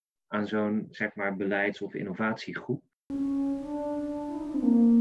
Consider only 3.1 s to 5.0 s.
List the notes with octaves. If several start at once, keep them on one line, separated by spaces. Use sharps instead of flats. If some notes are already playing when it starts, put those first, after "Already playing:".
Already playing: C#4
D4
E4
D#4
D4
C4
A#3